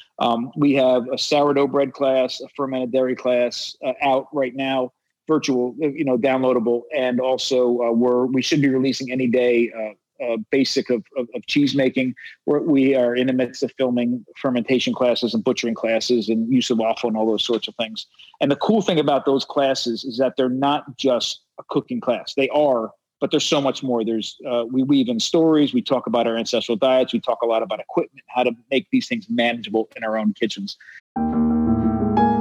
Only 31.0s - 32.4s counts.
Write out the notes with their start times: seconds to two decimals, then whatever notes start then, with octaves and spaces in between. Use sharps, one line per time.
31.16 D#2 G5
31.33 D#2
31.50 D#2
31.66 A2
31.83 A2
32.00 G#3
32.17 A#3 G#5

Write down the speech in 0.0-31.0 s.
Um, we have a sourdough bread class, a fermented dairy class uh, out right now virtual, you know, downloadable, and also uh, we're we should be releasing any day uh, basic of, of, of, cheese making. We're, we are in the midst of filming fermentation classes and butchering classes and use of offal and all those sorts of things. And the cool thing about those classes is that they're not just a cooking class. They are, but there's so much more. There's uh, we weave in stories. We talk about our ancestral diets. We talk a lot about equipment, how to make these things manageable in our own kitchens.